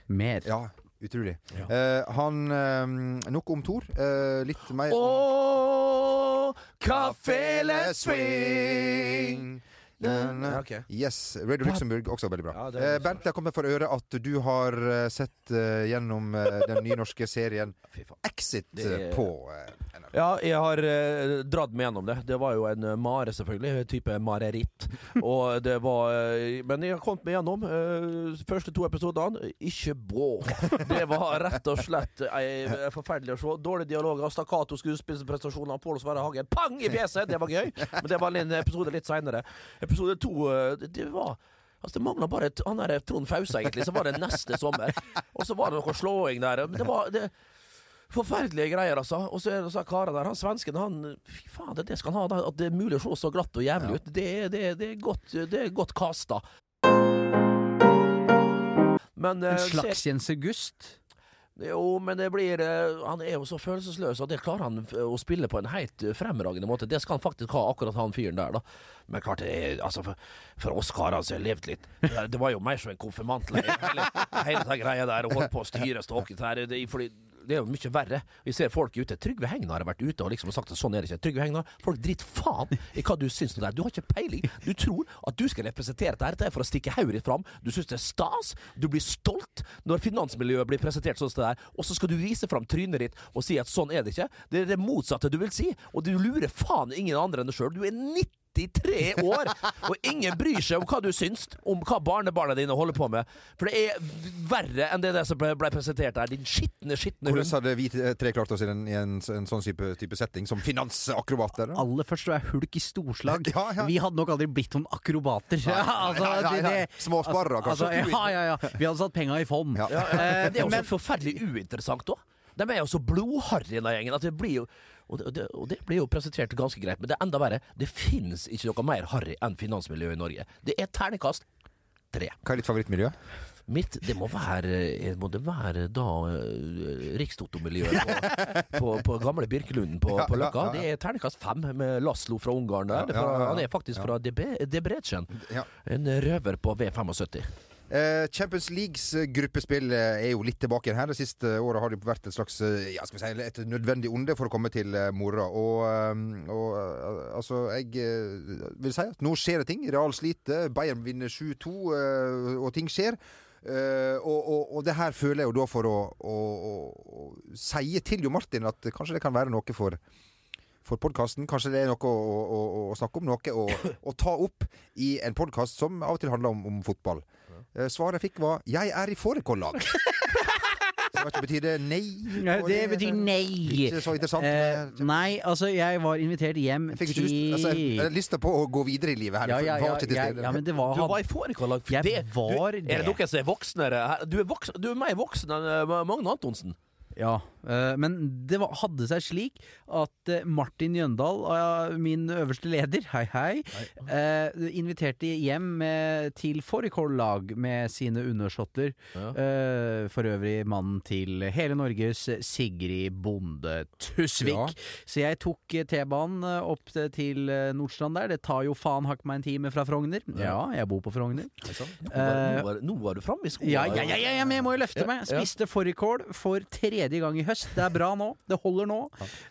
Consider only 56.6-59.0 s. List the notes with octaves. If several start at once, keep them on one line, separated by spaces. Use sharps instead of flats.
A#2 G#3 C4 C5
A#2 G#3 C4
C#3 G3 A#3 A#4
C#3 G3 A#3 A#4
D#3 G3 C4 D#4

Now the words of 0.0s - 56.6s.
Mer. Ja, utrolig. Ja. Uh, han uh, Nok om Tor. Eh, litt mer Åh, kafele swing. Na, na. Ja, ok. Yes. Radio Luxembourg, også veldig bra. Ja, det eh, Bernt, jeg har kommet for øre at du har eh, sett uh, gjennom uh, den nye norske serien Exit Det på uh, NRK. Ja, jeg har dratt meg gjennom det. Det var jo en mare, selvfølgelig. en Type mareritt. Og det var Men jeg har kommet meg gjennom. første to episodene, ikke bra. Det var rett og slett forferdelig å se. Dårlige dialoger, stakkato skuespillprestasjoner av Pål Sverre Hagen. Pang i fjeset! Det var gøy. Men det var en episode litt seinere. Episode to, eh, det, var Altså Det mangla bare et- han der Trond Fausa, egentlig. Så var det neste sommer. Og så var det noe slåing der. Men det var det, Forferdelige greier, altså. Og så er det så karen der, han svensken, han Fy faen, det, det skal han ha. da, At det er mulig å se så glatt og jævlig ut. Det, det, det, er godt, det er godt kasta.